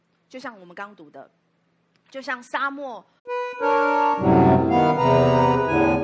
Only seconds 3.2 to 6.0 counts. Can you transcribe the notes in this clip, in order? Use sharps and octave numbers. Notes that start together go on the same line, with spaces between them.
B4
D4 A#4 C#5
F#2 A2 C3 F#3 G3
D#3 B3 F5
E2 C3 B4 A#5
E2 A2 D3 G#5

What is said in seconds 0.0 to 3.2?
就像我们刚读的，就像沙漠